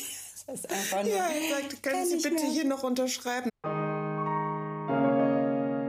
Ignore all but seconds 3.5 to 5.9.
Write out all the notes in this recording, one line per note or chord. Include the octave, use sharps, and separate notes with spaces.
D#3 G#3 D#4 D#6
C#6
A#5
C#3 A#3 C#4 F5
C#5
D#5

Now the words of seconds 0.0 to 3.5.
ist einfach nur. Ja, er sagte, können kann Sie bitte mehr. hier noch unterschreiben?